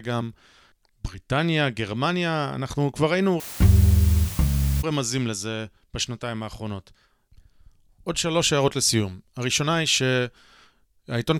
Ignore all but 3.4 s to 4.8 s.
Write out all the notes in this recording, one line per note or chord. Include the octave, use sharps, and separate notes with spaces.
G1 D#2
C#2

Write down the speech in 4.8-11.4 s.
רמזים לזה בשנתיים האחרונות. עוד שלוש הערות לסיום. הראשונה היא שהעיתון